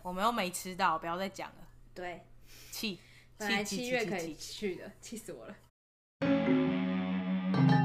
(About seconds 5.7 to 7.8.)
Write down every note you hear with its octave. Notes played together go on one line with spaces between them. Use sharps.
F2 A3 C#4
D#2 C4 F#4
F#2
C#3 E3 C4 G4
F#3 G#3 G4 G#5 A6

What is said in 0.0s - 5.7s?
我们又没吃到，不要再讲了。对。气，本来七月可以去的，气死我了！